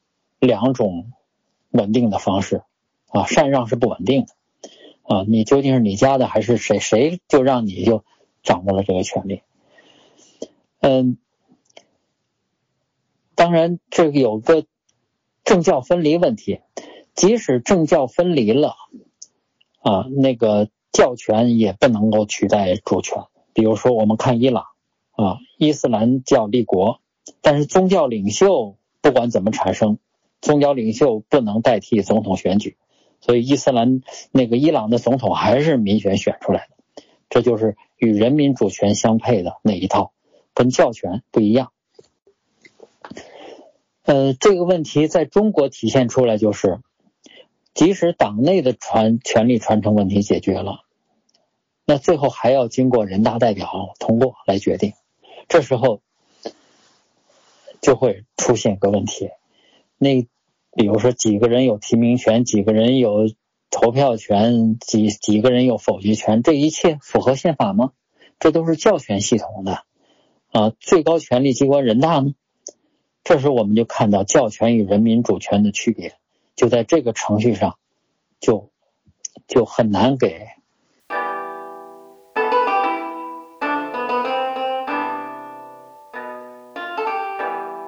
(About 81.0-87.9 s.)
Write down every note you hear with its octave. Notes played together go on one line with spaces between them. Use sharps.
E3 G3 B3 G4
E3 B3 A4
B4
G4
E4
D3 F3 A3 D4
B3
B3
C4
C4
C3 E3 B3 D4
B2 B3
F4
A4
G4
E3 G3 B3